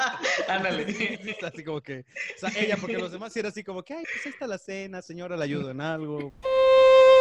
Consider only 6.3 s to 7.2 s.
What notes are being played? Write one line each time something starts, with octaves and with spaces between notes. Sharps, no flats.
C5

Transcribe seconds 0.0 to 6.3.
Ándale. Sí, sí, está así como que. O sea, ella, porque los demás sí era así como que, ay, pues ahí está la cena, señora, le ayudo en algo.